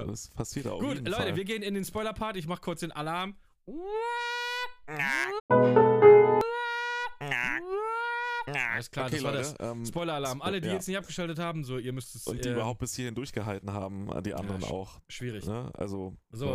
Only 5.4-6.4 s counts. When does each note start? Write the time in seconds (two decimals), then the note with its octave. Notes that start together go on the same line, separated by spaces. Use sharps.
5.50 B2 G#3 B3 B4
5.76 A4
6.02 G#4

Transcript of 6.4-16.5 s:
Alles klar, okay, das war Leute, das. ähm, Spoiler-Alarm. Alle, die ja. jetzt nicht abgeschaltet haben, so, ihr müsst es. und die äh, überhaupt bis hierhin durchgehalten haben, äh, die anderen sch- auch. Schwierig. Ne? Also, So.